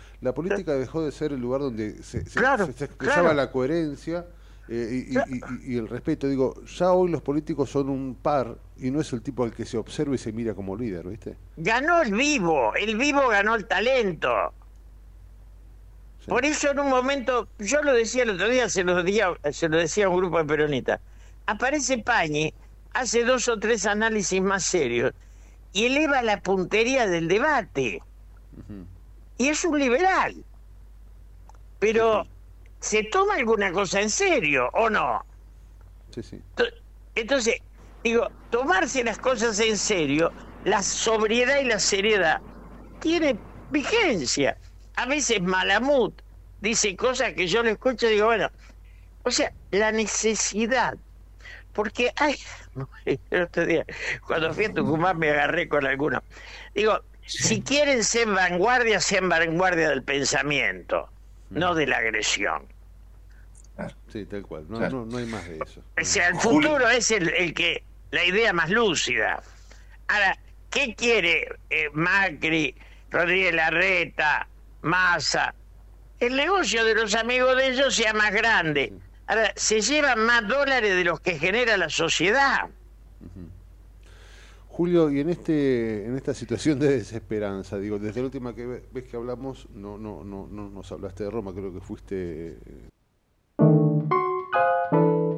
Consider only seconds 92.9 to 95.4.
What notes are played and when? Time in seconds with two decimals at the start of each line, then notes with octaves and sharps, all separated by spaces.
93.59 D3 D#3 A3 D4
94.11 F#4 C6 C#6
94.53 C5 F5 G#5 D#6 F#6
94.92 E3 D4 A4 B4